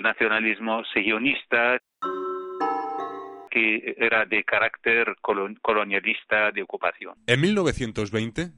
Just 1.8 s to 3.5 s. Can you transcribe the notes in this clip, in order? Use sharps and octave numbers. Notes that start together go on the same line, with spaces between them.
F#4 C#5 C6 E6
D#4 A4 A#4 G5 B5 C6
G4 F5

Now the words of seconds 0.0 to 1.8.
nacionalismo sionista